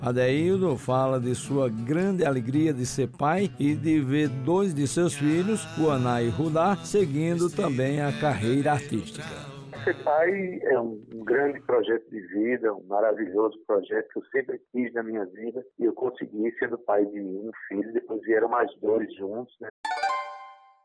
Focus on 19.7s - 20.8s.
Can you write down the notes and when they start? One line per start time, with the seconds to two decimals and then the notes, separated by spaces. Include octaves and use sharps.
19.85 A5
19.91 F#5
19.97 D5
20.03 G5
20.09 C6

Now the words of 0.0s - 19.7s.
Adeildo fala de sua grande alegria de ser pai e de ver dois de seus filhos, Ana e Rudá, seguindo também a carreira artística. Ser pai é um, um, grande projeto de vida, um maravilhoso projeto que eu sempre quis na minha vida e eu consegui sendo pai de um filho. Depois vieram mais dois juntos, né?